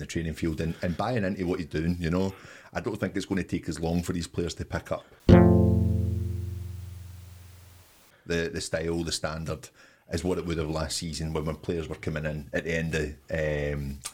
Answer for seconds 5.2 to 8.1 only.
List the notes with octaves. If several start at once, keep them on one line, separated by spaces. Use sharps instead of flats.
F2 A2 F3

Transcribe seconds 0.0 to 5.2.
training field and, and buying into what he's doing. You know, I don't think it's going to take as long for these players to pick up